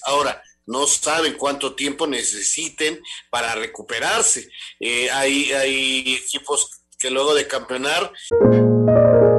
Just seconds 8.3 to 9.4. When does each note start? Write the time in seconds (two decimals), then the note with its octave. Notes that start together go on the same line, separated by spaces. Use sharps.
8.31 A#4
8.40 A#2 G#3 C5
8.88 D#5
8.95 D5
9.05 C5
9.13 A#4
9.21 G#4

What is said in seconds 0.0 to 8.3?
Ahora, no saben cuánto tiempo necesiten para recuperarse. Eh, hay, hay equipos que luego de campeonar